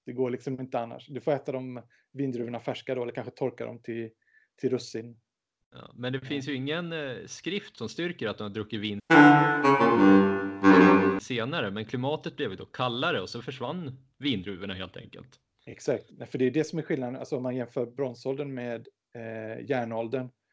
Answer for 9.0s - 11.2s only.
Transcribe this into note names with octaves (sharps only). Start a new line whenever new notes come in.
E3
D3
C#3
A#2
G2
G2
F#2
G2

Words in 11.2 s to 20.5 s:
senare, men klimatet blev då kallare och så försvann vindruvorna helt enkelt. Exakt, för det är det som är skillnaden. Alltså om man jämför bronsåldern med eh, järnåldern